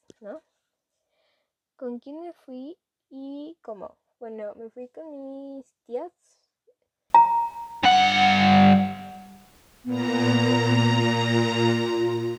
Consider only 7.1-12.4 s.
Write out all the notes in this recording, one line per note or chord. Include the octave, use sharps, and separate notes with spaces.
A#5
G2 F#5
A#2 B3 A#5
F4